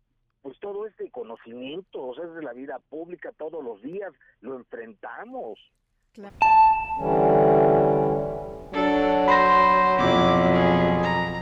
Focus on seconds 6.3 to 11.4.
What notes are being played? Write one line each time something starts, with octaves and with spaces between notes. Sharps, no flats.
A5
D3 E3 G3 C#4
F#3 D4 A4
C5 B5 C6 A#6
F2 B2 E4 D6
G#4
A#5